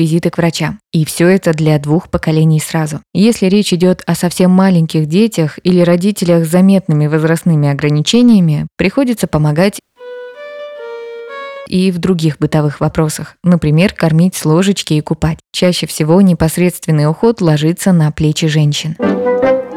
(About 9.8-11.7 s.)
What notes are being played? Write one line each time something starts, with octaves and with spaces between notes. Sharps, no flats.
B4
D5
A#4
C#5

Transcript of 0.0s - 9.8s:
визиты к врачам. И все это для двух поколений сразу. Если речь идет о совсем маленьких детях или родителях с заметными возрастными ограничениями, приходится помогать